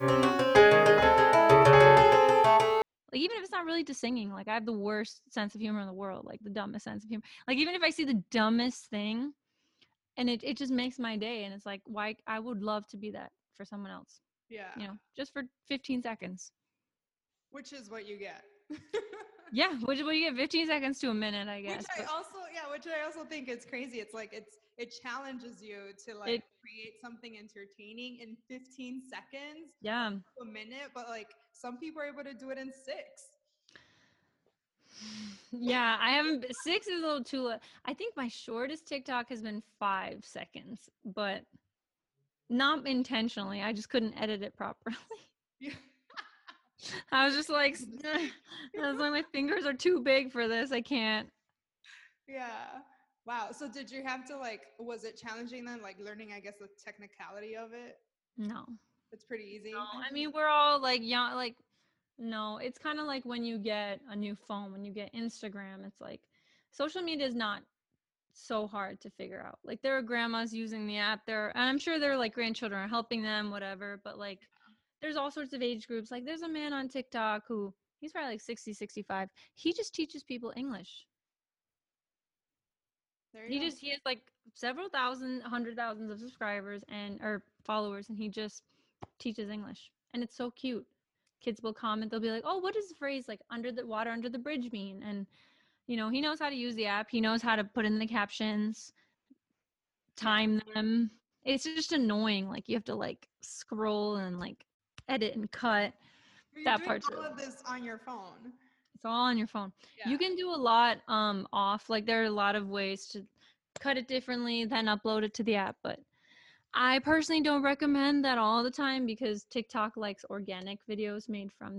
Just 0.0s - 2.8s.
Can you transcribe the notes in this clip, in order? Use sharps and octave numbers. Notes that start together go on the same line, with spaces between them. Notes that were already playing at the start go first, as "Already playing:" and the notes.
Already playing: C3 C#4
C4
F#4
C4
G#3 G#4
D#3
G#3
G#4
C4 A4
G#3
E4
C#3 A4
C#3 A4
G#4
F#3 A4
G#4 A4
C4
A4
A3
A3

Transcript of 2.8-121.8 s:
Like even if it's not really to singing like i have the worst sense of humor in the world like the dumbest sense of humor. Like even if i see the dumbest thing and it, it just makes my day and it's like why i would love to be that for someone else yeah, you know just for 15 seconds. Which is what you get. yeah which well you get 15 seconds to a minute i guess. Which I also yeah, which I also think is crazy. It's like it's it challenges you to like It- create something entertaining in 15 seconds, yeah a minute, but like some people are able to do it in six. yeah i haven't six is a little too i think my shortest tiktok has been five seconds but not intentionally i just couldn't edit it properly Yeah. I was just like i was like my fingers are too big for this i can't Yeah. Wow. So did you have to like was it challenging then like learning I guess the technicality of it? no It's pretty easy. No, I mean we're all like young like no, it's kind of like when you get a new phone, when you get Instagram, it's like social media is not so hard to figure out. Like there are grandmas using the app there and I'm sure their like grandchildren are helping them whatever, but like there's all sorts of age groups. Like there's a man on TikTok who he's probably like 60, 65. He just teaches people English. He go. just he has like several thousand, hundred thousands of subscribers and or followers, and he just teaches English, and it's so cute. Kids will comment, they'll be like, "Oh, what does the phrase like under the water under the bridge mean?" And you know, he knows how to use the app. He knows how to put in the captions, time them. It's just annoying. Like you have to like scroll and like edit and cut. You're that part all of this on your phone. It's all on your phone. Yeah. You can do a lot um off. Like there are a lot of ways to cut it differently, then upload it to the app. But I personally don't recommend that all the time because TikTok likes organic videos made from